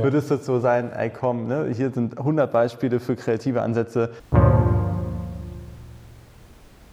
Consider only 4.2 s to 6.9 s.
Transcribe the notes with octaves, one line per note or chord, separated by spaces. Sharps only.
D2 G2 A#2 F3 C#5